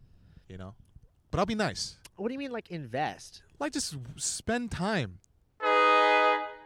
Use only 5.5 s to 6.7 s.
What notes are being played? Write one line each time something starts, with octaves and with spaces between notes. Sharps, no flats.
D#4 G#4 B4 D#5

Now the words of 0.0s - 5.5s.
You know. But I'll be nice what do you mean like invest? like just spend time